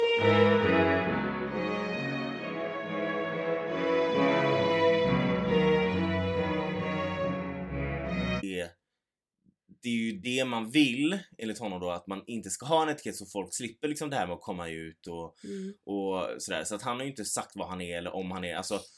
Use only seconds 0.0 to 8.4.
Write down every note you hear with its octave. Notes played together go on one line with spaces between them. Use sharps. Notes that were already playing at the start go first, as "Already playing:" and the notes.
Already playing: A#4
G#2 E3
F#2 E3 G#4
C#2 B2 F#3
G#2 F#3 D#5
D#2 C#3 F#3
G#2 E3 C#5
G#2 E3
G#2 E3
F#2 E3 B4
C#2 C#3 E3
G#2 E3
C#2 B2 F#3
D#2 D#3 F#3 A#4
F#2 E3 B4
E2 D#3 F#3
F#2 D#3 F#3 C#5
E2 C#3 F#3
C#2 C#3 E3
C#2 B2 F#3 D#5